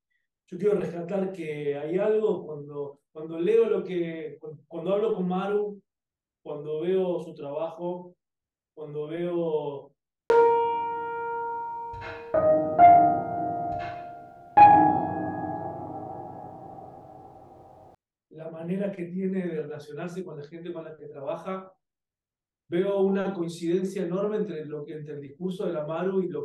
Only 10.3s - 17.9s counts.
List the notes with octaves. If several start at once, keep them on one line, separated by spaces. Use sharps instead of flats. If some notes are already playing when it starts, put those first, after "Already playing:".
Already playing: A#4
D#5
F5
G#5